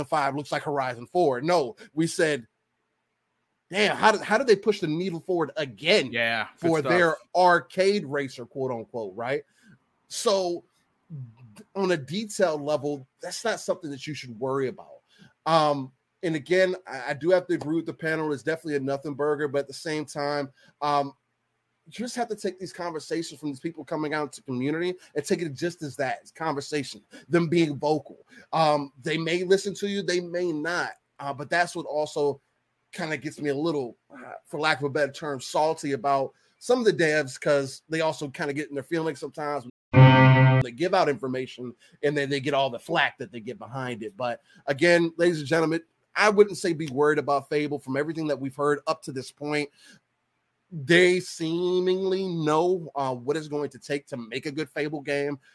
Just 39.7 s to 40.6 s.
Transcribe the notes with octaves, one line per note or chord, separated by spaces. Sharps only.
C3